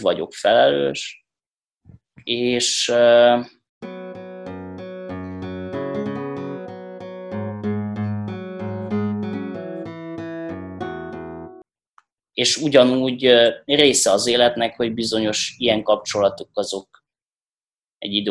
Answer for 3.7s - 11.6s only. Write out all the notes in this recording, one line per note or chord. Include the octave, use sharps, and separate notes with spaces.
F#3 B3
F#3
F#2
F#3
F#2
F#3
C#3 E4
G#3
C#3
B3
F#3
F#3
F#3
G#2
G#2 G#3
G#2
F#3
G#2
G#2 G#3
F#3
C#4
E3
E3
E3
F#2
E2 F#4
E2